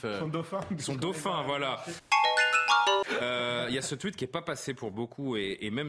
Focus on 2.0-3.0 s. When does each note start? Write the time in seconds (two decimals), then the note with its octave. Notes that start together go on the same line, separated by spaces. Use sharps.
2.12 G#5 A5 C#6 C7 C#7 D#7
2.24 B4 D#5
2.37 F#6 A6 C7 D#7 F7
2.53 E6 F#6 D#7 E7
2.68 G#5 A#5 C#6 D6 F6
2.87 G4 D5 B5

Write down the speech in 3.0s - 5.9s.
Euh, il y a ce tweet qui est pas passé pour beaucoup et, et même